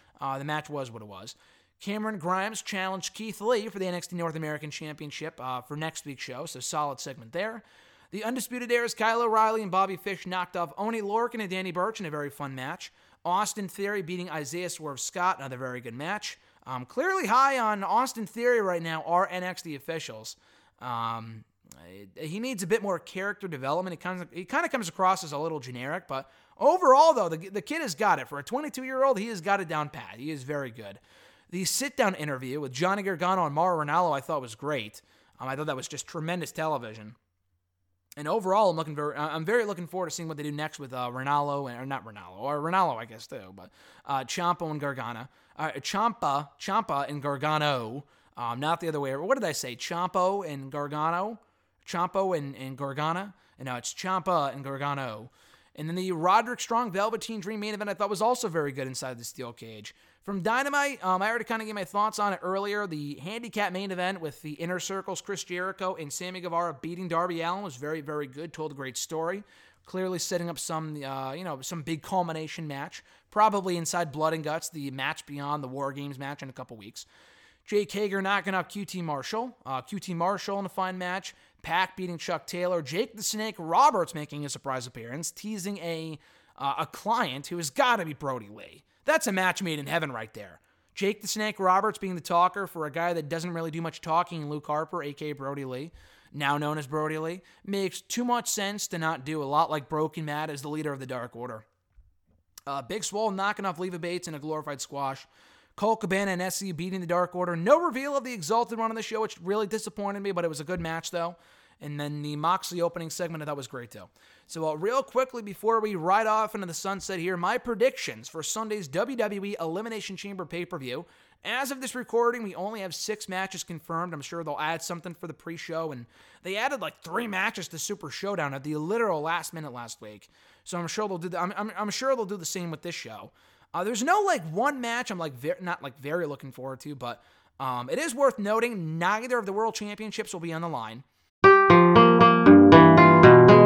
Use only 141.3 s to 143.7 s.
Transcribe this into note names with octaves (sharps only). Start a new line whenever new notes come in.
G4
F3
A#3
A#3
G2
E3
F4
B2
G#3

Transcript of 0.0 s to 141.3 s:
Uh, the match was what it was. Cameron Grimes challenged Keith Lee for the NXT North American Championship uh, for next week's show, so solid segment there. The Undisputed Era's Kyle O'Reilly and Bobby Fish knocked off Oni Lorcan and Danny Burch in a very fun match. Austin Theory beating Isaiah Swerve Scott, another very good match. Um, clearly high on Austin Theory right now are NXT officials. Um, he needs a bit more character development. He kind of he kind of comes across as a little generic, but overall though, the the kid has got it. For a 22 year old, he has got it down pat. He is very good. The sit down interview with Johnny Gargano and Mauro Ranallo I thought was great. Um, I thought that was just tremendous television. And overall, I'm looking very, I'm very looking forward to seeing what they do next with uh, Ranallo and or not Ranallo or Ranallo, I guess too, but uh, Ciampa and Gargano, uh, Ciampa, Ciampa and Gargano, um, not the other way. What did I say? Ciampa and Gargano, Ciampa and and Gargano, and now it's Ciampa and Gargano. And then the Roderick Strong Velveteen Dream main event I thought was also very good inside the steel cage. From Dynamite, um, I already kind of gave my thoughts on it earlier. The handicap main event with the Inner Circles, Chris Jericho and Sammy Guevara beating Darby Allin was very, very good. Told a great story. Clearly setting up some, uh, you know, some big culmination match. Probably inside Blood and Guts, the match beyond the War Games match in a couple weeks. Jake Hager knocking out QT Marshall. Uh, QT Marshall in a fine match. Pac beating Chuck Taylor. Jake the Snake Roberts making a surprise appearance, teasing a uh, a client who has got to be Brodie Lee. That's a match made in heaven right there. Jake the Snake Roberts being the talker for a guy that doesn't really do much talking, Luke Harper, aka Brodie Lee, now known as Brodie Lee, makes too much sense to not do a lot like Broken Matt as the leader of the Dark Order. Uh, Big Swole knocking off Leva Bates in a glorified squash. Colt Cabana and SC beating the Dark Order. No reveal of the Exalted one on the show, which really disappointed me, but it was a good match though. And then the Moxley opening segment I thought was great too. So, uh, real quickly before we ride off into the sunset here, my predictions for Sunday's WWE Elimination Chamber pay per view. As of this recording, we only have six matches confirmed. I'm sure they'll add something for the pre show. And they added like three matches to Super Showdown at the literal last minute last week. So, I'm sure they'll do the, I'm, I'm, I'm sure they'll do the same with this show. Uh, there's no like one match I'm like very, not like very looking forward to, but um, it is worth noting neither of the world championships will be on the line